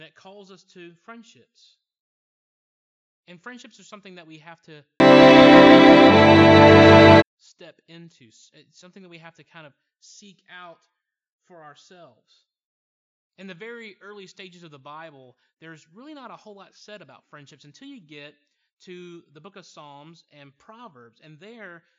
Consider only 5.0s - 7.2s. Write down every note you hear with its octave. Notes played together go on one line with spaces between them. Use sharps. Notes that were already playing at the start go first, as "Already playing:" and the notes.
Already playing: D3 G3 C4 E4
G2 D3 A3 E4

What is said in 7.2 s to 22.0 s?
step into, it's something that we have to kind of seek out for ourselves. In the very early stages of the Bible, there's really not a whole lot said about friendships until you get to the book of Psalms and Proverbs. And there,